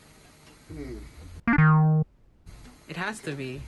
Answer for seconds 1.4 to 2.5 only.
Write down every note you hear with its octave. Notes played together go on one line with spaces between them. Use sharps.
A#3
D4
D#3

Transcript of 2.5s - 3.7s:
It has to be.